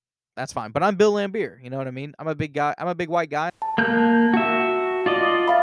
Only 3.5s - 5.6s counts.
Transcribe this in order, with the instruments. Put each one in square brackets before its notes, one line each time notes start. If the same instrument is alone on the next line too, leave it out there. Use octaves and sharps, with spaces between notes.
[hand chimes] A5
[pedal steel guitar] A#3 F#6 G6
F#4 E5
F4 D5 D#5
[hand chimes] E5 F5 B5